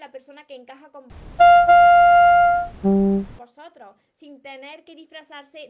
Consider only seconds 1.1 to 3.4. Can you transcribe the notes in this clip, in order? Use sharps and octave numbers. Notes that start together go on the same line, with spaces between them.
F5
F5
G3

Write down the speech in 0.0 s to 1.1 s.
la persona que encaja con